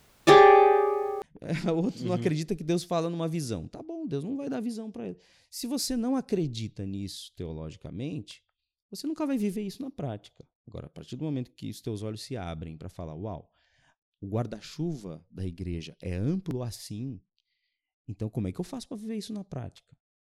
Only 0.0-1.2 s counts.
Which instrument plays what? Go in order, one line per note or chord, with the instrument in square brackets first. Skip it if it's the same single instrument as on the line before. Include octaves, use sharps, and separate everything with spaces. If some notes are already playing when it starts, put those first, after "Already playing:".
[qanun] G4 G#4 C#5 D5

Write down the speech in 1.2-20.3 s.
É, Outros não Uhum. acreditam que Deus fala numa visão. Tá bom, Deus não vai dar visão para ele. Se você não acredita nisso teologicamente, você nunca vai viver isso na prática. Agora, a partir do momento que os teus olhos se abrem para falar, uau, o guarda-chuva da igreja é amplo assim, então como é que eu faço para viver isso na prática?